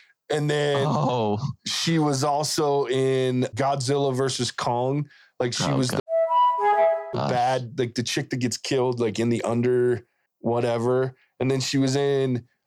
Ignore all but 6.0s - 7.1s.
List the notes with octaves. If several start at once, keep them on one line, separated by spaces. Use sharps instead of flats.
E5
B5
G#4
E5